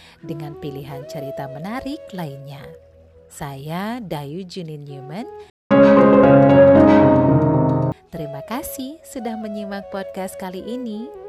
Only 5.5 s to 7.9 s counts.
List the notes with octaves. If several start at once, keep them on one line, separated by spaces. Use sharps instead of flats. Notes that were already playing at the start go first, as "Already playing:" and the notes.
G#3 C#4 C#5
G#3 C5
C5
C#3 C#4 C#5
F#2 C#4 C#5
G#3 D#4 D#5
C3
D#3
C3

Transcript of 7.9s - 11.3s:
Terima kasih sudah menyimak podcast kali ini.